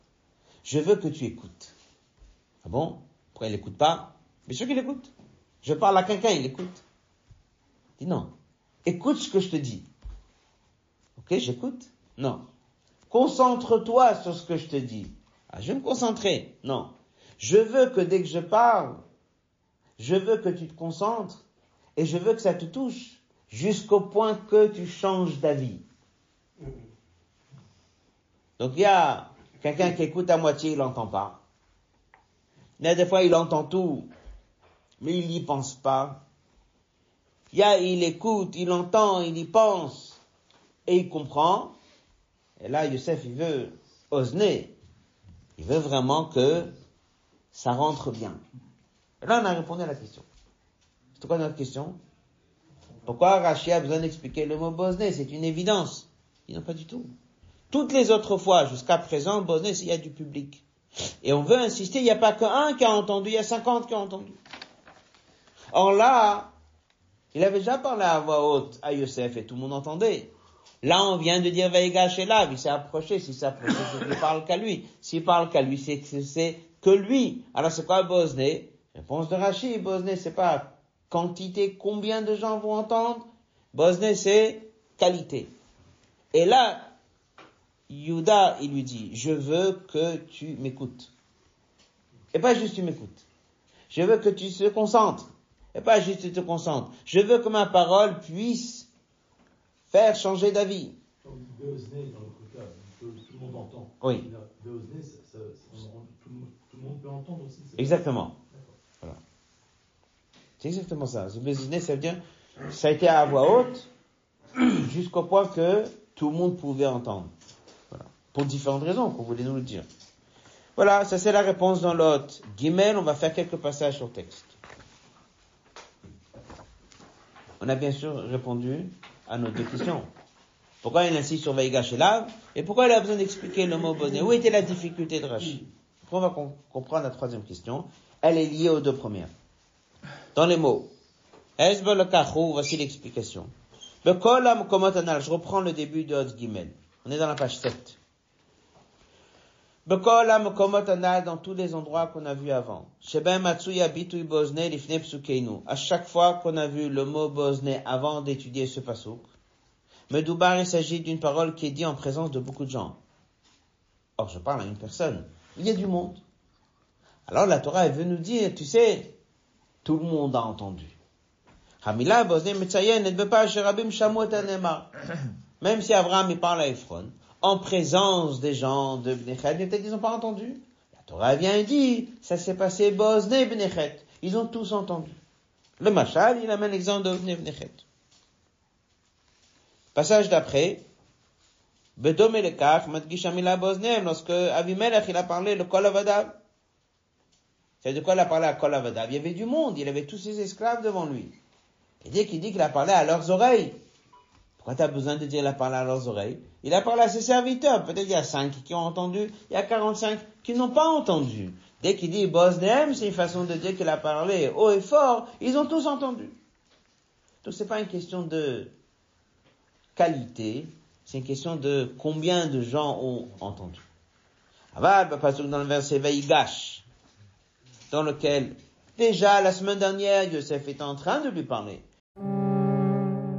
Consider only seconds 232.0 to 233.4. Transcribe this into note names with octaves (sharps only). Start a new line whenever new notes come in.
C#3 G3